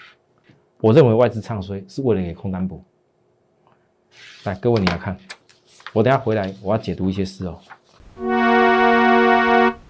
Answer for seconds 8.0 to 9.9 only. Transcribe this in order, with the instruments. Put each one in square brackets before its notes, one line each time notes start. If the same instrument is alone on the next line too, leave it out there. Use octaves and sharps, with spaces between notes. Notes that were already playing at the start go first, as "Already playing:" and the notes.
[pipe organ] A#3 F#4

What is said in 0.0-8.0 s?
我认为外资唱衰是为了给空单补。来，各位你要看，我等下回来我要解读一些事哦。